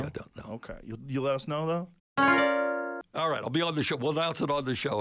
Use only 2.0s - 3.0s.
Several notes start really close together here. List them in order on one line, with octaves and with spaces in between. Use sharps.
C#4 C#5 F4 A#4 D5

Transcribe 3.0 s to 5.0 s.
All right, I'll be on the show. We'll announce it on the show.